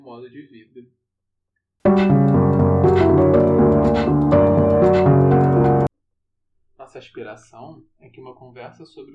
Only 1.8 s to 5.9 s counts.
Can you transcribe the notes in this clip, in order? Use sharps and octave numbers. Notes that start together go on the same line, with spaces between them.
G3 F#4
C#3
F#2
F#2
F#3 G4
E4
D3
C#5
A#3 D5
D2
A#3
D3
F#2 D5
F#2
F#3
C#3
A#3 F#5
C#2
F#5